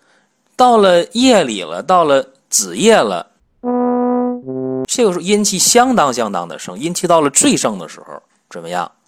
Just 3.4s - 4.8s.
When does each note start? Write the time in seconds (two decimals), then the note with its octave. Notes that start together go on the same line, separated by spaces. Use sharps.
3.65 B3
4.45 C3